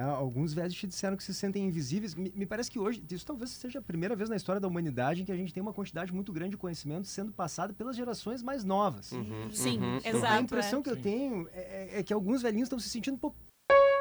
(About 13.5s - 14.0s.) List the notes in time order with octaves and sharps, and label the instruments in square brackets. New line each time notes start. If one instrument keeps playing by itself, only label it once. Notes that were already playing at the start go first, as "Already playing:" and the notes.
[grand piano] C#5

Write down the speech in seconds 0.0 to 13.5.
Alguns velhos te disseram que se sentem invisíveis. Me, me parece que hoje, isso talvez seja a primeira vez na história da humanidade em que a gente tem uma quantidade muito grande de conhecimento sendo passado pelas gerações mais novas. Sim, Uhum. exato. a impressão é. que eu tenho é, é que alguns velhinhos estão se sentindo, pô,